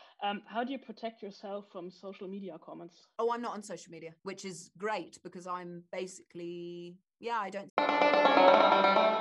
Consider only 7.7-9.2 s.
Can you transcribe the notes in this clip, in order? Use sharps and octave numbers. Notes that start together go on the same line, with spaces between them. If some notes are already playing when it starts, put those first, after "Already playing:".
D4
D4
D4
D4
C#4
F#3
G3
A3
G3
G3
G3
A3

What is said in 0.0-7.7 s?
um, how do you protect yourself from social media comments? Oh, I'm not on social media, which is great because I'm basically yeah, I don't